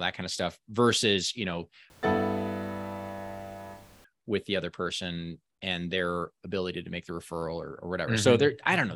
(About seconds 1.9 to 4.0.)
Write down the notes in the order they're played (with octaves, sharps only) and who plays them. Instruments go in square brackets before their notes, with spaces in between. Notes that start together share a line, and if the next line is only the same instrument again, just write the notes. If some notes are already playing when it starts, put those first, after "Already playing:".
[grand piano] G2 B3 E4 A4 F#5 A6